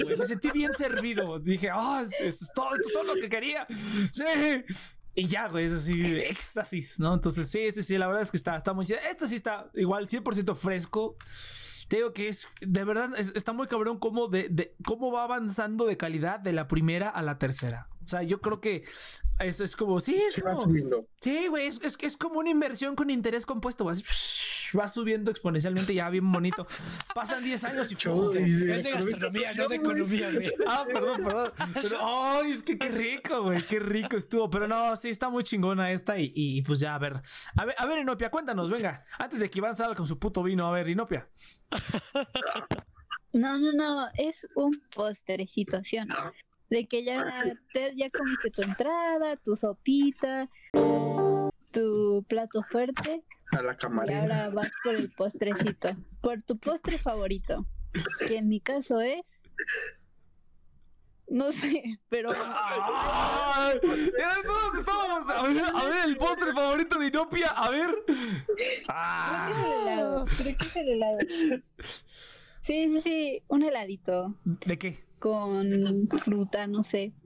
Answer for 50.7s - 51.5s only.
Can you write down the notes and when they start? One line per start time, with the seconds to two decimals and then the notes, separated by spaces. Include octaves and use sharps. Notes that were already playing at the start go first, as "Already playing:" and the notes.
50.74 D3 G3 A#3 D4
51.18 G4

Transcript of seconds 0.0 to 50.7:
Me sentí bien servido. Dije, oh, es, todo, esto es todo lo que quería. Sí. Y ya, güey, eso sí, éxtasis, ¿no? Entonces, sí, sí, sí, la verdad es que está, está muy chida. Esto sí está igual, 100% fresco. Te digo que es, de verdad, está muy cabrón cómo, de, cómo va avanzando de calidad de la primera a la tercera. O sea, yo creo que esto es como, sí, es como, sí, güey, es, es, es, como una inversión con interés compuesto, vas, va subiendo exponencialmente, ya bien bonito. Pasan 10 años y Es de gastronomía, no de economía, güey. Ah, perdón, perdón. Pero, ay, es que qué rico, güey, qué rico estuvo. Pero no, sí, está muy chingona esta y, y pues ya, a ver. A ver, a ver, Inopia, cuéntanos, venga, antes de que Iván salga con su puto vino, a ver, Inopia. No, no, no, es un postrecito, ¿sí De que ya, te, ya comiste tu entrada, tu sopita,